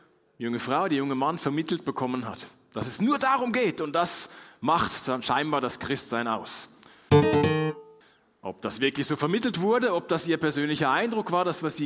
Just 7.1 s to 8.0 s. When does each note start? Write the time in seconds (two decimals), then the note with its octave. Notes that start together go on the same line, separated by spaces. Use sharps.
7.11 D3
7.22 D#4
7.33 D3
7.43 D#3